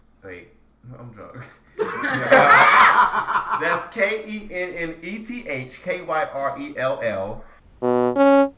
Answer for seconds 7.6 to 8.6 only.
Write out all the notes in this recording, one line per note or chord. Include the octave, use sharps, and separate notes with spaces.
B2
C#4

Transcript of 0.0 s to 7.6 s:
Wait, I'm drunk. That's K E N N E T H K Y R E L L.